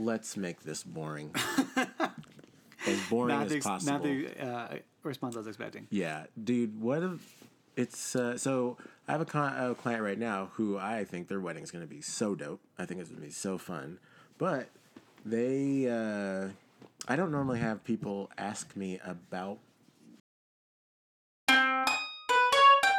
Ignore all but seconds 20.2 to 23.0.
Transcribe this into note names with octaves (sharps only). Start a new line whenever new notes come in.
C4
D#6
B4
C#5
G5